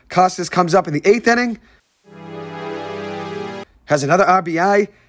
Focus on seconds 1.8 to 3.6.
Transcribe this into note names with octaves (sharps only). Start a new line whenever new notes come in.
G2 E3 G3 G#4
G4
A#2 G3 G#4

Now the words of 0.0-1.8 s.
Casas comes up in the eighth inning,